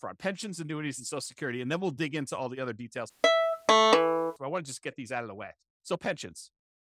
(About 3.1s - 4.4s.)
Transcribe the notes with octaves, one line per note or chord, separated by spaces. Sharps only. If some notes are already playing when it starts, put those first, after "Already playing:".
E5
A3
E3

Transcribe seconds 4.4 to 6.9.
But I want to just get these out of the way. So, pensions.